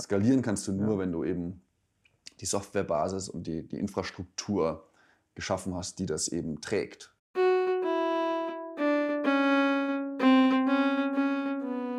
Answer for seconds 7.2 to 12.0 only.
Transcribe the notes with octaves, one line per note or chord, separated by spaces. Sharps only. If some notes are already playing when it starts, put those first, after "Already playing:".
F#4
E4
D4
C#4
C4
C#4
C#4
B3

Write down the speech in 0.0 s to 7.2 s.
Skalieren kannst du nur, wenn du eben die Softwarebasis und die, die Infrastruktur geschaffen hast, die das eben trägt.